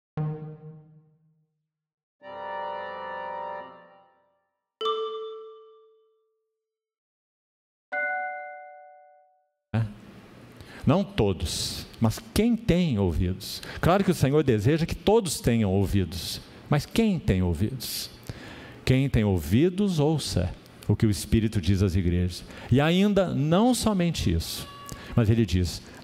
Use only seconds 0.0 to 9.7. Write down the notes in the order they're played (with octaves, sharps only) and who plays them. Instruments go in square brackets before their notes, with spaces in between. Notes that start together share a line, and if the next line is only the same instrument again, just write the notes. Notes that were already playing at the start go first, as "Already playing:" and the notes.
[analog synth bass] D#3
[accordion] F2 B2 G3 C4 D5 A#5
[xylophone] A4 D6
[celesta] D5 F#5 F#6 C7